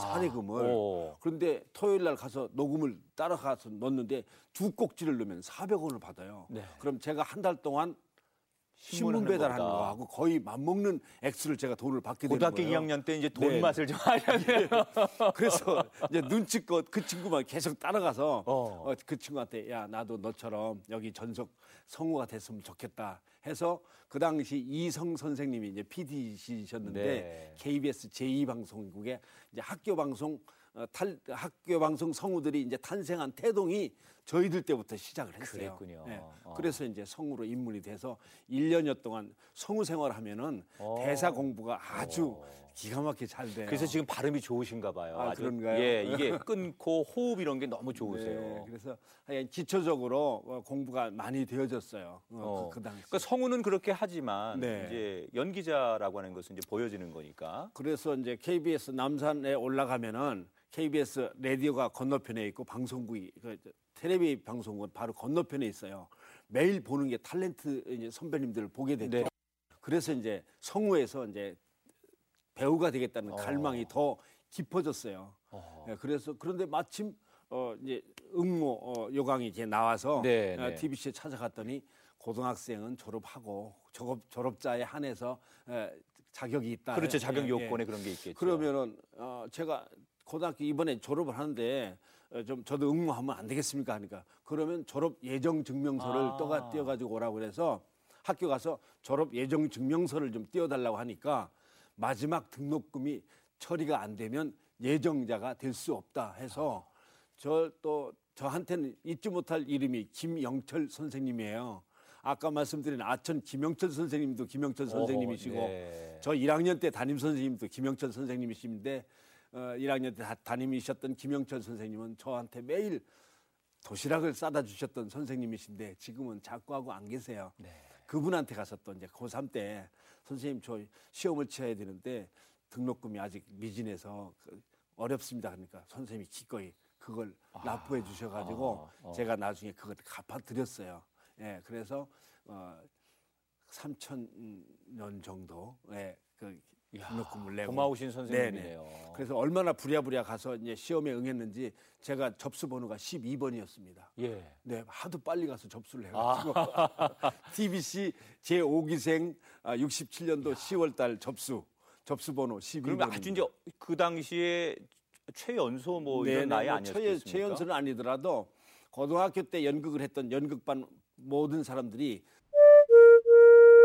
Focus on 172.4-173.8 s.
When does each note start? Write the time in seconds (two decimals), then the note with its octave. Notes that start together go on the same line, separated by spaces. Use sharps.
172.55 D5
172.90 A#4
173.26 A#4